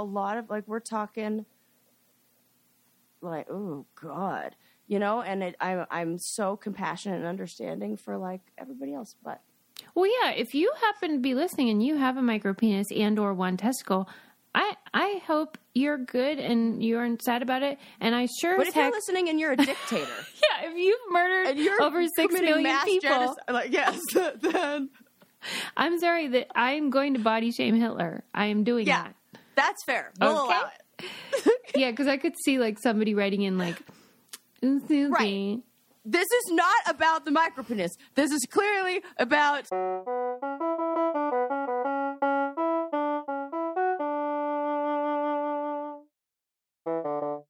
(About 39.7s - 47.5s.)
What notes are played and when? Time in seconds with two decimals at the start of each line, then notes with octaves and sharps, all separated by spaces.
39.71 F#3
40.07 B3
40.42 C#4
40.60 E4
40.78 E4
40.96 E4
41.14 D4
41.31 B3
41.50 C#4
41.67 B3
41.85 C#4
42.21 C#4
42.57 E4
42.93 D4
43.28 C#4
43.52 E4
43.76 F#4
44.00 D4
46.86 E3
47.04 D3
47.21 D3